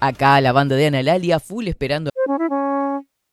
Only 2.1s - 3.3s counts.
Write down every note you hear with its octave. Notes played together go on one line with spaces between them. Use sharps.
C5
C#4
E4
C#4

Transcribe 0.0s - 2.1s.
Acá la banda de Ana Lalia, full esperando